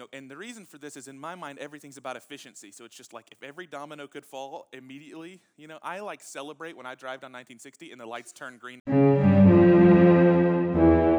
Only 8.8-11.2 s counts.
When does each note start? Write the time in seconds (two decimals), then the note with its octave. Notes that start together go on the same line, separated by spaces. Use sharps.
8.89 C#3
9.21 G2 G3
9.51 F2 F3
10.75 E2 E3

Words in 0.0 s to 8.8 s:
know, and the reason for this is in my mind everything's about efficiency. So it's just like if every domino could fall immediately, you know, I like celebrate when I drive down 1960 and the lights turn green